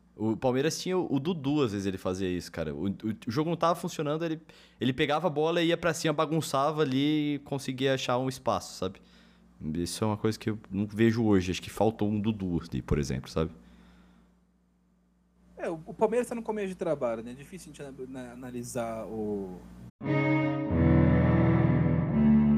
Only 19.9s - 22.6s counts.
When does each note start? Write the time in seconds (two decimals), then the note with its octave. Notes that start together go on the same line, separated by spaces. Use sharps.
20.04 C#3 D#4
20.68 E2 B2 D3 E3 F#3
22.05 D2 A3